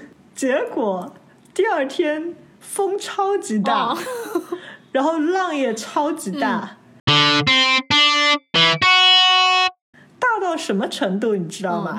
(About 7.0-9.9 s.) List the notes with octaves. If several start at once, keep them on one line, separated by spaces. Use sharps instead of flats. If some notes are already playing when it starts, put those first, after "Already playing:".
D3
C4
D4
E3
F#4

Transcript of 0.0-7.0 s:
结果第二天风超级大，哦然后浪也超级大。